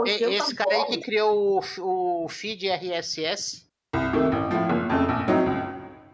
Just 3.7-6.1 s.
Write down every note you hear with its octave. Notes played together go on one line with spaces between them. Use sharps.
C2
C3 D#3 A3
A1
A2 F3
F#1
F2 C#3 A3
A#1
A2 F#3 C4 D#4
C#2